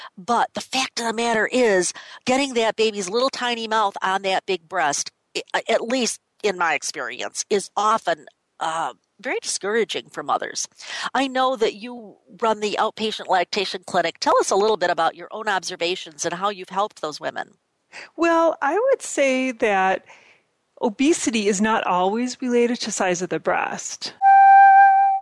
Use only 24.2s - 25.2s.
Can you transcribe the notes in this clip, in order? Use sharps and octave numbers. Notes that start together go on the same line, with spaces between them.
G5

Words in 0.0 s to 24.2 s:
But the fact of the matter is, getting that baby's little tiny mouth on that big breast, at least in my experience, is often. Uh, very discouraging for mothers. I know that you run the outpatient lactation clinic. Tell us a little bit about your own observations and how you've helped those women. Well, I would say that obesity is not always related to size of the breast.